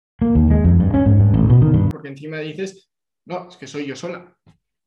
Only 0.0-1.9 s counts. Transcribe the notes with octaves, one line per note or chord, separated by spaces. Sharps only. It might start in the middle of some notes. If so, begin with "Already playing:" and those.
A#3
D#2
G#3
F2
G2
C#4
G#2
G2
A1
B2
D#3
G2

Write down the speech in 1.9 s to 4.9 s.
Porque encima dices, no, es que soy yo sola.